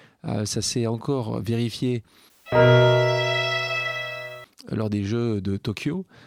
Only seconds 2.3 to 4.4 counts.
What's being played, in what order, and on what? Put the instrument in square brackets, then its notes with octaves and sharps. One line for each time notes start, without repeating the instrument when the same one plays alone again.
[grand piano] B2 A#4 [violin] E5